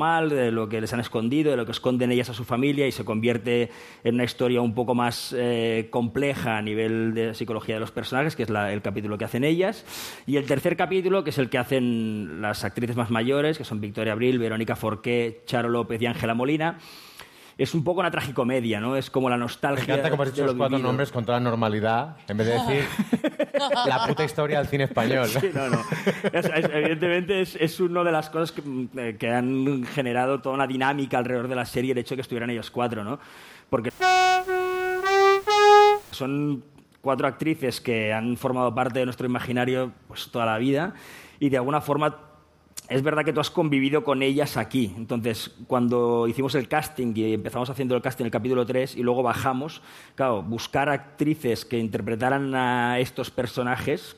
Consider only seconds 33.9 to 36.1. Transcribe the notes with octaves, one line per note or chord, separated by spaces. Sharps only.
F#4
F#4
G4
G#4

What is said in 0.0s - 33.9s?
mal, de lo que les han escondido, de lo que esconden ellas a su familia y se convierte en una historia un poco más eh, compleja a nivel de psicología de los personajes, que es el capítulo que hacen ellas. Y el tercer capítulo, que es el que hacen las actrices más mayores, que son Victoria Abril, Verónica Forqué, Charo López y Ángela Molina es un poco una tragicomedia, ¿no? Es como la nostalgia. Me encanta como has dicho los cuatro vivido. nombres con toda la normalidad, en vez de decir la puta historia del cine español. Sí, no, no. Es, es, evidentemente es, es, una de las cosas que, que, han generado toda una dinámica alrededor de la serie, el hecho de que estuvieran ellos cuatro, ¿no? Porque